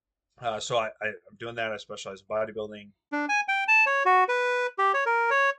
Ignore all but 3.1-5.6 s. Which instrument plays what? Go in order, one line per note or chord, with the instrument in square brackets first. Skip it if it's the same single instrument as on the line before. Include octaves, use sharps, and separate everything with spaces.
[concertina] D4
G#5
G5
A5
C#5
F#4
B4
G4
C#5
A#4
C#5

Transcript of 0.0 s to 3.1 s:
uh, so I, am doing that. I specialize in bodybuilding,